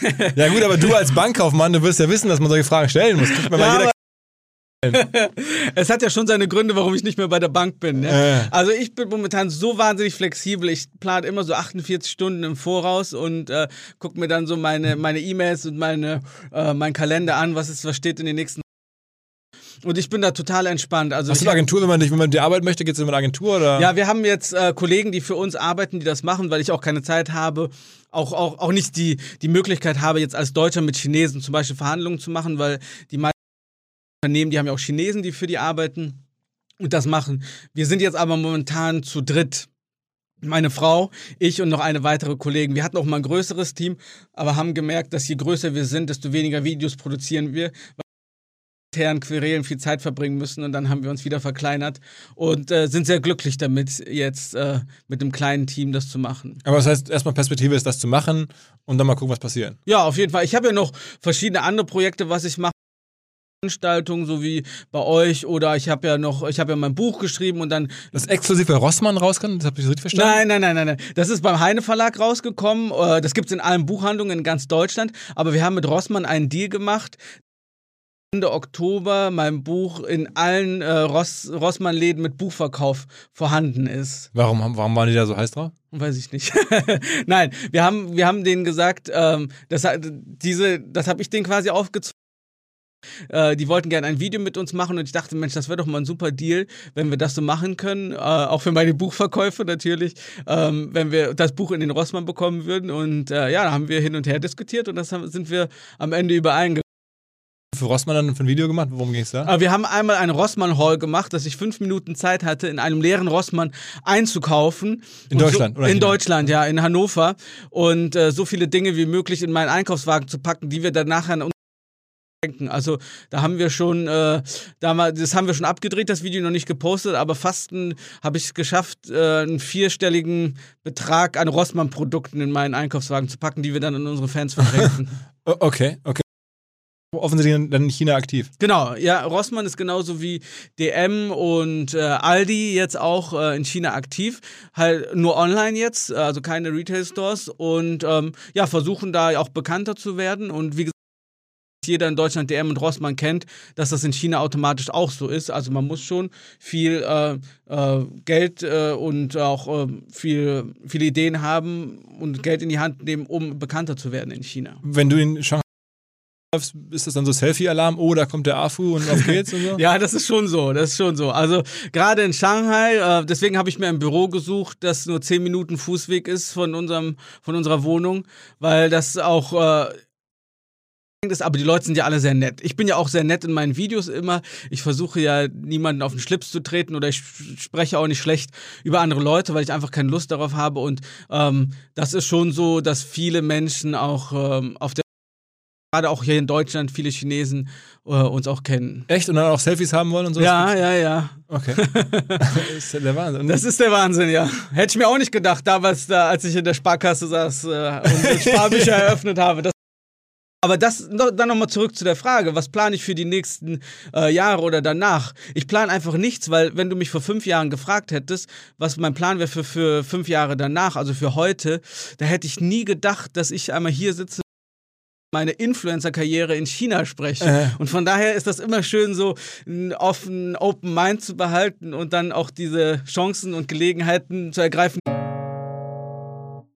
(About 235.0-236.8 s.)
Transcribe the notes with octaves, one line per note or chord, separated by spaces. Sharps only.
A#2 C#3 C#4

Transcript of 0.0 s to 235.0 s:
ja gut, aber du als Bankkaufmann, du wirst ja wissen, dass man solche Fragen stellen muss. Kriegt man Ja, mal jeder es hat ja schon seine Gründe, warum ich nicht mehr bei der Bank bin. Ne? Äh. Also ich bin momentan so wahnsinnig flexibel. Ich plane immer so 48 Stunden im Voraus und äh, gucke mir dann so meine meine E-Mails und meine äh, mein Kalender an, was ist, was steht in den nächsten. Und ich bin da total entspannt. Also Hast du eine Agentur, wenn man, dich, wenn man die arbeiten möchte, geht es in eine Agentur oder? ja, wir haben jetzt äh, Kollegen, die für uns arbeiten, die das machen, weil ich auch keine Zeit habe, auch, auch, auch nicht die, die Möglichkeit habe, jetzt als Deutscher mit Chinesen zum Beispiel Verhandlungen zu machen, weil die meisten Unternehmen, die haben ja auch Chinesen, die für die arbeiten und das machen. Wir sind jetzt aber momentan zu dritt. Meine Frau, ich und noch eine weitere Kollegin. Wir hatten auch mal ein größeres Team, aber haben gemerkt, dass je größer wir sind, desto weniger Videos produzieren wir. weil wir internen Querelen viel Zeit verbringen müssen und dann haben wir uns wieder verkleinert und äh, sind sehr glücklich damit, jetzt äh, mit einem kleinen Team das zu machen. Aber das heißt, erstmal Perspektive ist, das zu machen und dann mal gucken, was passiert. Ja, auf jeden Fall. Ich habe ja noch verschiedene andere Projekte, was ich mache. Veranstaltungen, so wie bei euch, oder ich habe ja noch, ich habe ja mein Buch geschrieben und dann Das ist exklusiv bei Rossmann rauskommt, das habe ich so richtig verstanden? Nein, nein, nein, nein, nein. Das ist beim Heine Verlag rausgekommen. Äh, Das gibt's in allen Buchhandlungen in ganz Deutschland. Aber wir haben mit Rossmann einen Deal gemacht. Ende Oktober mein Buch in allen äh, Ross, Rossmann-Läden mit Buchverkauf vorhanden ist. Warum, warum waren die da so heiß drauf? Weiß ich nicht. Nein, wir haben, wir haben denen gesagt, ähm, das, diese, das habe ich denen quasi aufgezogen. Äh, die wollten gerne ein Video mit uns machen und ich dachte, Mensch, das wäre doch mal ein super Deal, wenn wir das so machen können. Äh, auch für meine Buchverkäufe natürlich, ähm, wenn wir das Buch in den Rossmann bekommen würden. Und äh, ja, da haben wir hin und her diskutiert und das haben, sind wir am Ende übereingekommen. Für Rossmann dann für ein Video gemacht? Worum ging es da? Aber wir haben einmal einen Rossmann-Hall gemacht, dass ich fünf Minuten Zeit hatte, in einem leeren Rossmann einzukaufen. In Deutschland, so, oder In China? Deutschland, ja, in Hannover. Und äh, so viele Dinge wie möglich in meinen Einkaufswagen zu packen, die wir dann nachher denken. Also da haben wir schon, äh, damals, das haben wir schon abgedreht, das Video noch nicht gepostet, aber fast habe ich es geschafft, äh, einen vierstelligen Betrag an Rossmann-Produkten in meinen Einkaufswagen zu packen, die wir dann an unsere Fans verschenken. O- Okay, okay. Offensichtlich dann in China aktiv. Genau, ja, Rossmann ist genauso wie DM und äh, Aldi jetzt auch äh, in China aktiv, halt nur online jetzt, also keine Retail-Stores und ähm, ja, versuchen da auch bekannter zu werden und wie gesagt, jeder in Deutschland DM und Rossmann kennt, dass das in China automatisch auch so ist. Also man muss schon viel äh, äh, Geld äh, und auch äh, viel, viele Ideen haben und Geld in die Hand nehmen, um bekannter zu werden in China. Wenn du in Shanghai ist das dann so Selfie-Alarm? Oh, da kommt der AFU und auf geht's und so? ja, das ist schon so, das ist schon so. Also gerade in Shanghai, äh, deswegen habe ich mir ein Büro gesucht, das nur 10 Minuten Fußweg ist von unserem, von unserer Wohnung, weil das auch äh, ist, aber die Leute sind ja alle sehr nett. Ich bin ja auch sehr nett in meinen Videos immer. Ich versuche ja niemanden auf den Schlips zu treten oder ich spreche auch nicht schlecht über andere Leute, weil ich einfach keine Lust darauf habe. Und ähm, das ist schon so, dass viele Menschen auch ähm, auf der gerade auch hier in Deutschland viele Chinesen äh, uns auch kennen. Echt? Und dann auch Selfies haben wollen und so? Ja, ja, ja. Okay. das ist ja der Wahnsinn. Das ist der Wahnsinn, ja. Hätte ich mir auch nicht gedacht, damals, da, als ich in der Sparkasse saß äh, und Sparbücher eröffnet habe. Das aber das dann nochmal zurück zu der Frage, was plane ich für die nächsten äh, Jahre oder danach? Ich plane einfach nichts, weil wenn du mich vor fünf Jahren gefragt hättest, was mein Plan wäre für, für fünf Jahre danach, also für heute, da hätte ich nie gedacht, dass ich einmal hier sitze meine Influencer-Karriere in China spreche. Äh. Und von daher ist das immer schön, so einen offenen Open Mind zu behalten und dann auch diese Chancen und Gelegenheiten zu ergreifen,